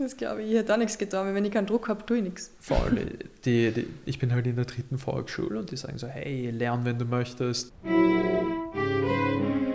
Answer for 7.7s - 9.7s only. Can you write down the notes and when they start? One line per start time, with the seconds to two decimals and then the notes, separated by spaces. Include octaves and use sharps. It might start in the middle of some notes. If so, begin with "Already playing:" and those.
7.85 A#1 F#3 E4
8.74 G#2 C#3 G4
9.05 F#3 B4 C5
9.38 G#3 C4 C#4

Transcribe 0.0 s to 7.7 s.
Das glaube ich, ich hätte auch nichts getan, wenn ich keinen Druck habe, tue ich nichts. Voll. Die, die, ich bin halt in der dritten Volksschule und die sagen so, hey, lern, wenn du möchtest.